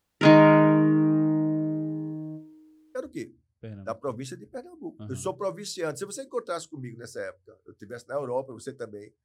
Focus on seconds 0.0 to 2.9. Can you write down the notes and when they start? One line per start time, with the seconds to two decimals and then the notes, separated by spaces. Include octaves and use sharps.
0.21 D#3 G#3 A#4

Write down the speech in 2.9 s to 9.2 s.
era o quê? Pernambuco. da província de Pernambuco. Aham. Eu sou provinciano. Se você encontrasse comigo nessa época, eu estivesse na Europa, você também,